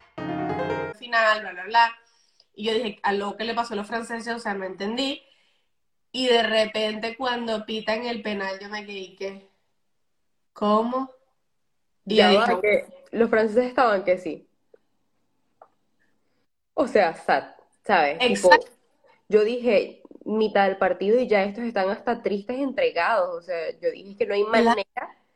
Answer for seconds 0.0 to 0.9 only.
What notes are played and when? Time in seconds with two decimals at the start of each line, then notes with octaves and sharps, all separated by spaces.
0.18 F2 C#3 D#4
0.29 F4
0.38 F#4
0.49 F#2 D#3 G#4
0.59 C5
0.70 A#4